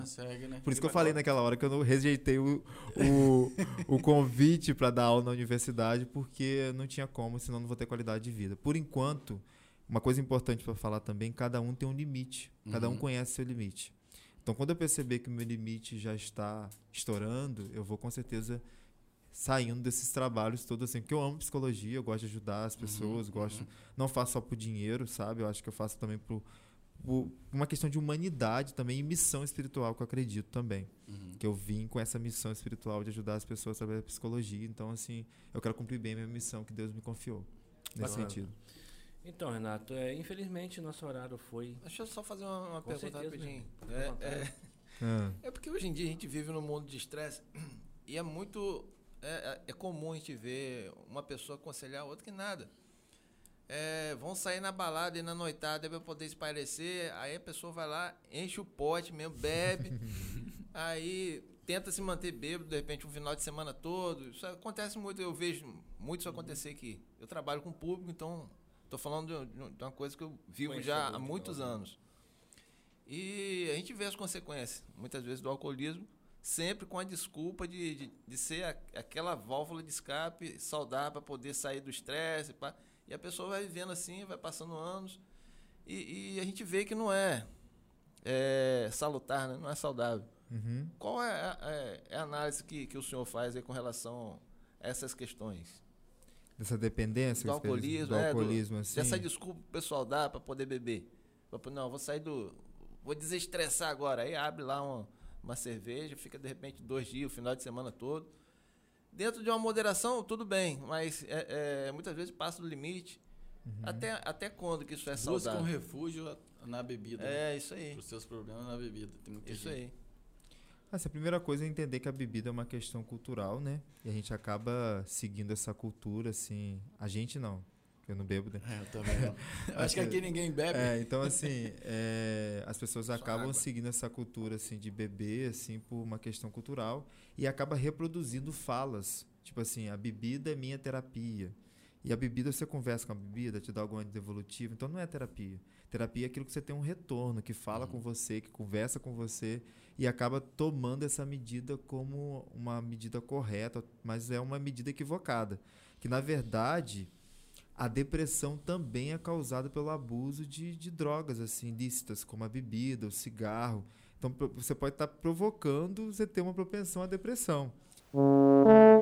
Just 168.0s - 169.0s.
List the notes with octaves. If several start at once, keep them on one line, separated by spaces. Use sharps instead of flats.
C#3
A3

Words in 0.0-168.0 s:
Consegue, né? Por isso que eu falei naquela hora que eu não rejeitei o, o, o convite para dar aula na universidade, porque não tinha como, senão não vou ter qualidade de vida. Por enquanto, uma coisa importante para falar também, cada um tem um limite. Cada um Uhum. conhece seu limite. Então, quando eu perceber que o meu limite já está estourando, eu vou com certeza saindo desses trabalhos todos assim, porque eu amo psicologia, eu gosto de ajudar as pessoas, gosto, uhum. não faço só por dinheiro, sabe? Eu acho que eu faço também por, por uma questão de humanidade também e missão espiritual que eu acredito também Uhum. que eu vim com essa missão espiritual de ajudar as pessoas através da psicologia. Então, assim, eu quero cumprir bem a minha missão que Deus me confiou. Nesse sentido. Então, Renato, é, infelizmente nosso horário foi. Deixa eu só fazer uma, uma pergunta certeza, rapidinho. À É, é, Ah, é porque hoje em dia a gente vive num mundo de estresse e é muito. É, é- é comum a gente ver uma pessoa aconselhar a outra que nada. É, vão sair na balada e na noitada para poder espairecer, aí a pessoa vai lá, enche o pote mesmo, bebe, aí tenta se manter bêbado, de repente, um final de semana todo. Isso acontece muito, eu vejo muito isso acontecer aqui. Eu trabalho com público, então estou falando de, de, uma coisa que eu vivo já há muitos anos. E a gente vê as consequências, muitas vezes, do alcoolismo, sempre com a desculpa de, de, de ser a, aquela válvula de escape saudável para poder sair do estresse. E a pessoa vai vivendo assim, vai passando anos. E, e a gente vê que não é, é salutar, né? não é saudável. Uhum. Qual é a, é, é a, análise que, que o senhor faz com relação a essas questões? Dessa dependência? Do alcoolismo, do é, alcoolismo do, assim. Dessa desculpa que o pessoal dá para poder beber. Não, vou sair do. Vou desestressar agora. Aí abre lá uma, uma cerveja, fica de repente dois dias, o final de semana todo. Dentro de uma moderação, tudo bem, mas é, é, muitas vezes passa do limite. Uhum. Até, até quando que isso é saudável? Busca um refúgio na bebida. É, né? isso aí. Para os seus problemas na bebida. isso gente. aí. Essa a primeira coisa é entender que a bebida é uma questão cultural, né? E a gente acaba seguindo essa cultura, assim. A gente não. Eu não bebo, né? É, eu também não. Acho que aqui ninguém bebe. É, então, assim, é, as pessoas Só acabam água. seguindo essa cultura, assim, de beber, assim, por uma questão cultural e acaba reproduzindo falas. Tipo assim, a bebida é minha terapia. E a bebida, você conversa com a bebida, te dá algum devolutivo. Então não é terapia. Terapia é aquilo que você tem um retorno, que fala uhum. com você, que conversa com você e acaba tomando essa medida como uma medida correta, mas é uma medida equivocada. Que na verdade a depressão também é causada pelo abuso de, de drogas assim ilícitas, como a bebida, o cigarro. Então você pode estar provocando você ter uma propensão à depressão.